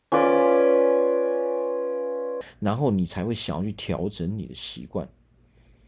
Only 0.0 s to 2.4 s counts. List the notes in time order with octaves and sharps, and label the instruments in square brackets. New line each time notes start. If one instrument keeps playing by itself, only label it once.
[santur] C#4 F4 B4 D5